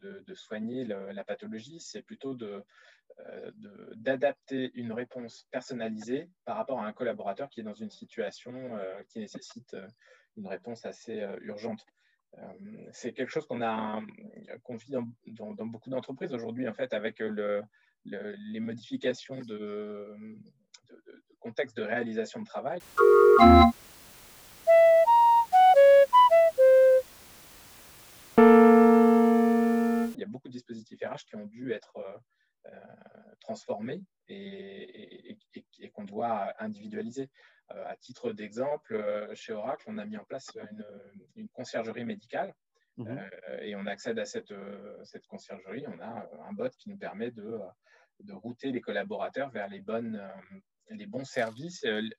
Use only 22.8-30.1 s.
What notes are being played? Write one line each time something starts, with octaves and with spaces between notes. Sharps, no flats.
F#4 G#4 A#4
D#2 A#3 C4 F4 F5 E6
E5
A#5
F#5
C#5
B5
E5
C5
A#3 A4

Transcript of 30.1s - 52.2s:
Il y a beaucoup de dispositifs RH qui ont dû être euh, transformés et, qu'on doit individualiser. Euh, à titre d'exemple, chez Oracle, on a mis en place une, conciergerie médicale. Mmh et on accède à cette, cette conciergerie. On a un bot qui nous permet de de router les collaborateurs vers les, bonnes, euh, les bons services euh,